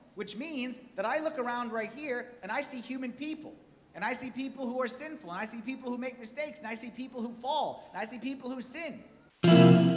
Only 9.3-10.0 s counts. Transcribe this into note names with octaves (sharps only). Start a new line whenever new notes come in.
C3 F3 A#3 E4